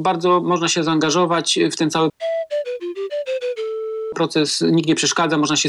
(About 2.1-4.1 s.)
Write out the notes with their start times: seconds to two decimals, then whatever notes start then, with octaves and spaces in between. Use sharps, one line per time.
2.21 E5
2.51 D5
2.65 B4
2.81 F4
2.95 G4
3.11 D5
3.26 C5
3.41 B4
3.57 A4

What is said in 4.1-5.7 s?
proces, nikt nie przeszkadza, można się